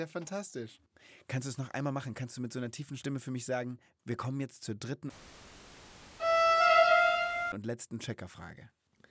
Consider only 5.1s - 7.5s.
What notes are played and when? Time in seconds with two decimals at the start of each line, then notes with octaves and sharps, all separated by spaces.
6.21 E5
6.61 F5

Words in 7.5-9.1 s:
und letzten Checkerfrage?